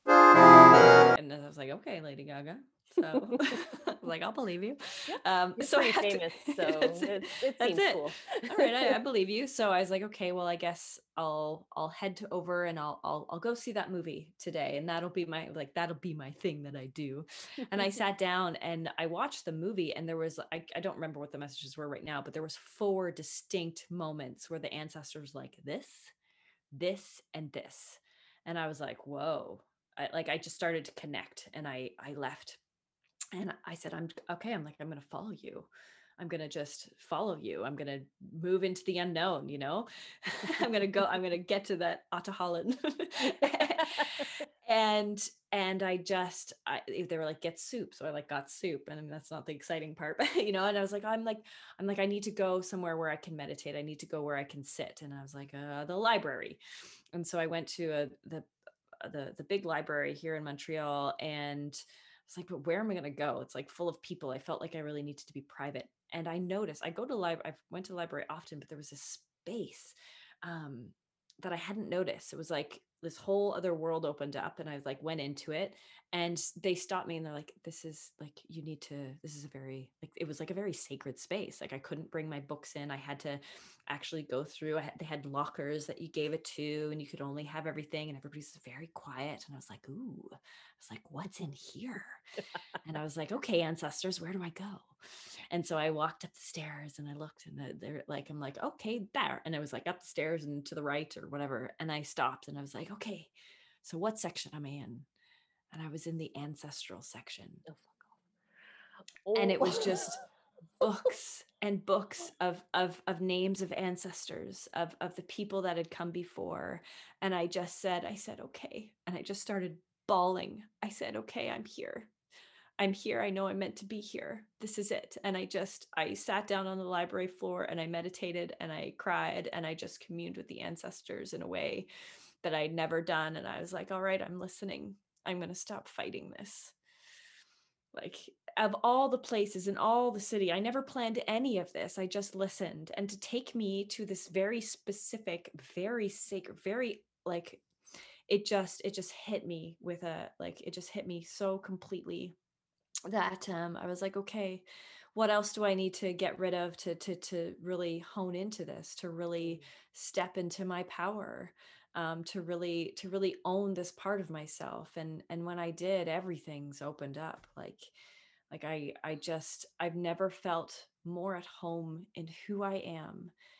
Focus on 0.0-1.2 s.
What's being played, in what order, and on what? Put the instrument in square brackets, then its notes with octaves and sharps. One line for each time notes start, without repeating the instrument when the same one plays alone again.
[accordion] D4 F4 G#4 C5
C3 F3 E4 G#4
B2 E3 C#4 A#4 F#5 F6